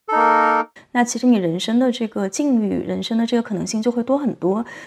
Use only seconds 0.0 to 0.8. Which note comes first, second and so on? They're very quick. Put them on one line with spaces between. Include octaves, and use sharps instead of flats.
A4 D#4 A#3 A#4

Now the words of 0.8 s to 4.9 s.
那其实你人生的这个境遇、人生的这个可能性就会多很多。